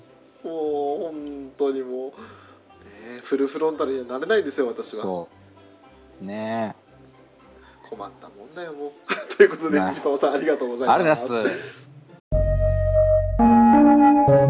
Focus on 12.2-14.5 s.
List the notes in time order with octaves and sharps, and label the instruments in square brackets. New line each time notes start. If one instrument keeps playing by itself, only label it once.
[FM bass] F#1 [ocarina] D#5
[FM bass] A#3 [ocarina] G#5
[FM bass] D4
[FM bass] C#3 [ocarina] C#5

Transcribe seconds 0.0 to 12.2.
もう本当にもう、ね、フルフロンタルにはなれないんですよ私はそう。ね困ったもんだよもうということでね西川さんありがとうごえ。ざいますありがとうございます。